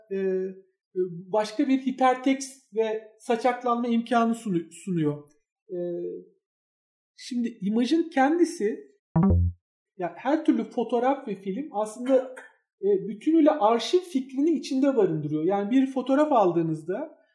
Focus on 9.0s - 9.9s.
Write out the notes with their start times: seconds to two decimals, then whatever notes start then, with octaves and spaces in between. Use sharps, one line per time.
9.16 E3
9.23 G3
9.30 F2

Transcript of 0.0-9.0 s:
e, başka bir hipertekst ve saçaklanma imkanı sunuyor. E, şimdi imajın kendisi